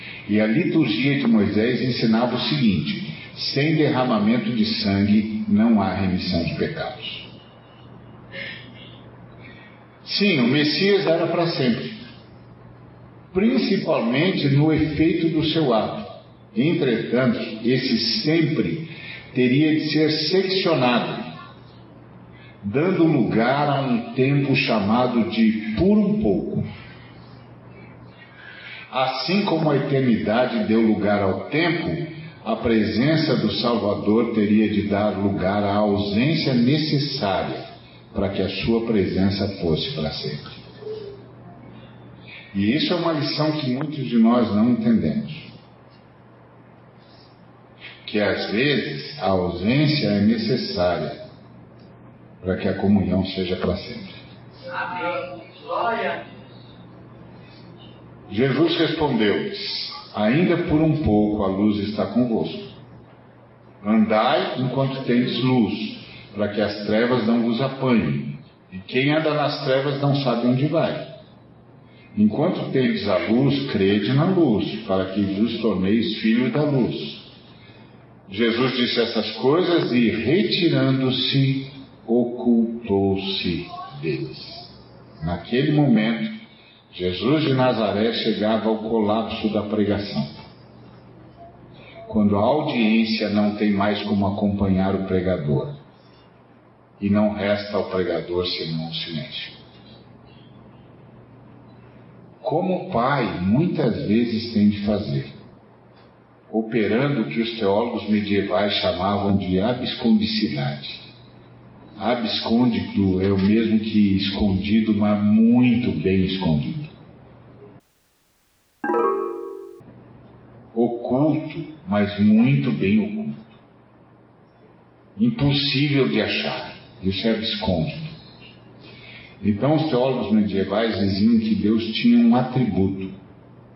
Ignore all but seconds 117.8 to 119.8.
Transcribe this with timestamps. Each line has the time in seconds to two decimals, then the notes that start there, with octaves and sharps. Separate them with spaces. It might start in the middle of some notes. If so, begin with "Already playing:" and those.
118.84 D4
118.89 F4
118.94 A#4
118.99 A4
119.04 G4